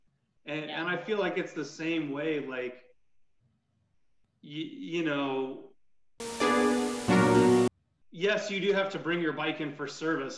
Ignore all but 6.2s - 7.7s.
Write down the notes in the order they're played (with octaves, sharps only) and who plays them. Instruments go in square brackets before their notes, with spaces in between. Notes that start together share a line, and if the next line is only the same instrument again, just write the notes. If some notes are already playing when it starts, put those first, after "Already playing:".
Already playing: [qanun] A#3
[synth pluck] B3 D4 G#4 D5
[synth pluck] A#2 F#3 D4 F#4 A#4 [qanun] B3
[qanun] A#3
B2 B3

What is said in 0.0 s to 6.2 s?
And yeah. and I feel like it's the same way, like, you, you know,